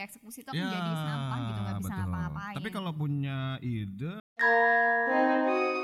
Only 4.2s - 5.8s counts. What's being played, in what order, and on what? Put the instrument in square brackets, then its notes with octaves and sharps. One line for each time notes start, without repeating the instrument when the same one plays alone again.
[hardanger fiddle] A#3 [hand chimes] B5 G#6 A#6
[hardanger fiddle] C4 D#4
F#4 D#6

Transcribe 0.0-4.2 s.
eksekusi itu Ya, jadi sampah gitu nggak bisa ngapa-ngapain. Tapi kalau punya ide,